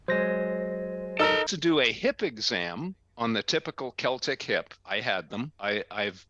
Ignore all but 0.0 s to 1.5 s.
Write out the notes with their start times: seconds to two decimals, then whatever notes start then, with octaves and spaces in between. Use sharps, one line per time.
0.08 F#3 G#3 C5 A#6
1.19 D#4 A4 A#4 A#5 E6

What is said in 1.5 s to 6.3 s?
to do a hip exam on the typical Celtic hip, I had them. I, have